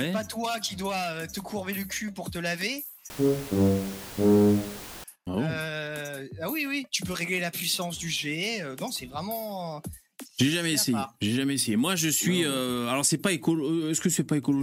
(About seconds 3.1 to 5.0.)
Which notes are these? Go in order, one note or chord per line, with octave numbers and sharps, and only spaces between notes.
C#3
G2
G#2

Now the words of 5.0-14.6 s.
Oh. Euh, ah oui, oui, tu peux régler la puissance du jet. euh, non, c'est vraiment. J'ai jamais c'est essayé. J'ai jamais essayé. Moi, je suis. euh, alors, c'est pas écolo. Est-ce que c'est pas écolo?